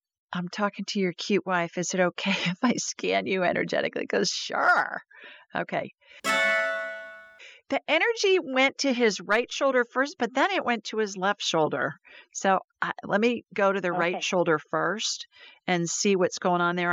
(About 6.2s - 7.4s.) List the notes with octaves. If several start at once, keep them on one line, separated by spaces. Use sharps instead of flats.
C#5 E5 F#5 A5